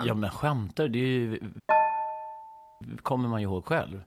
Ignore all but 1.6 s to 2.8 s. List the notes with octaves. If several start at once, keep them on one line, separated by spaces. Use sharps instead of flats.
D#5 A5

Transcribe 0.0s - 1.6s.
Ja men skämtar, det ju,